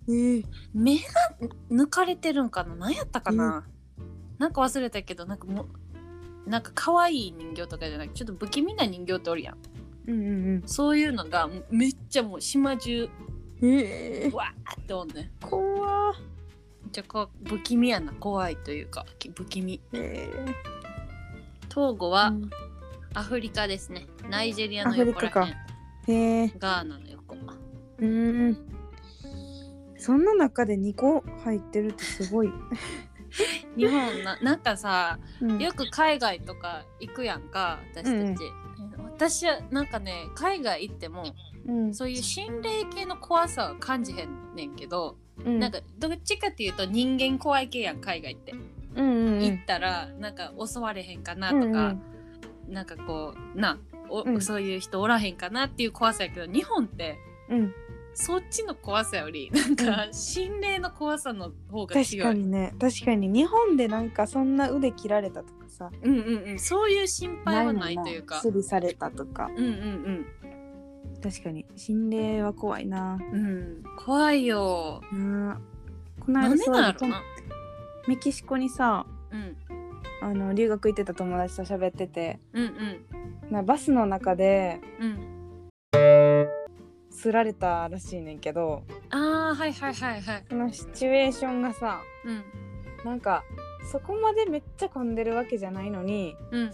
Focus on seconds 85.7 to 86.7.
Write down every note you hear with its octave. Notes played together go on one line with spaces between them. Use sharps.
D3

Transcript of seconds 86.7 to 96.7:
すられたらしいねんけどああはいはいはいはい。そのシチュエーションがさうんなんかそこまでめっちゃ混んでるわけじゃないのにうん。